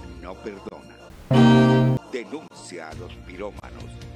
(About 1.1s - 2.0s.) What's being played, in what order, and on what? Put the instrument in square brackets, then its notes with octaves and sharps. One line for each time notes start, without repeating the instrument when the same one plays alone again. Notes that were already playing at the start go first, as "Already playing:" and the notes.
[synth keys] C3 [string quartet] A#3 D#4 G4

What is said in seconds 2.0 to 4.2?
Denuncia a los pirómanos.